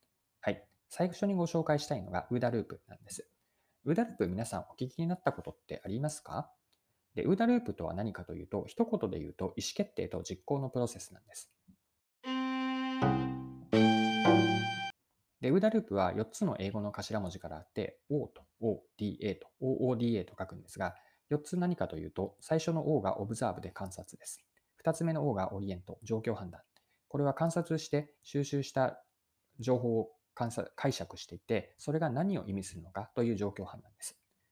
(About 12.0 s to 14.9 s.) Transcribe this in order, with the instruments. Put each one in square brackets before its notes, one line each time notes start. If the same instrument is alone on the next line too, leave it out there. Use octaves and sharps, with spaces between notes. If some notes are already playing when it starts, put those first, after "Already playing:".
[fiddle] C4
[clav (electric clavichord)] C2 G#4 F#5 [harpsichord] C#3
[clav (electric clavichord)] A2 [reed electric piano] A3 [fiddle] G5
[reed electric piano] A2 F#3 [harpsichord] E3 G3 [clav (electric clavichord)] D4 F4 F#5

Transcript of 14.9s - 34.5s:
で、 OODA ループは4つの英語の頭文字からあって、O と ODA と OODA と書くんですが、4つ何かというと、最初の O が observe で観察です。2つ目の O が orient、状況判断。これは観察して収集した情報を観察解釈していて、それが何を意味するのかという状況判断です。